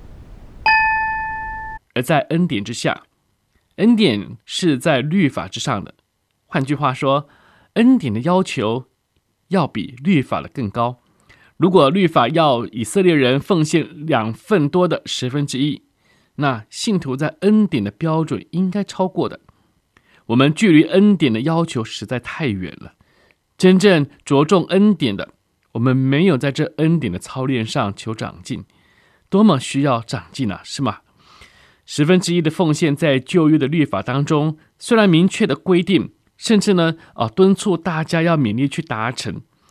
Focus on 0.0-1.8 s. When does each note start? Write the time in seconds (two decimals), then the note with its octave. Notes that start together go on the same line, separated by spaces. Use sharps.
0.66 A5 A6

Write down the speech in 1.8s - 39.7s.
而在恩典之下。恩典是在律法之上的。换句话说，恩典的要求要比律法的更高。如果律法要以色列人奉献两份多的十分之一，那信徒在恩典的标准应该超过的。我们距离恩典的要求实在太远了，真正着重恩典的，我们没有在这恩典的操练上求长进，多么需要长进啊，是吗？十分之一的奉献在旧约的律法当中，虽然明确的规定，甚至呢啊敦促大家要勉力去达成，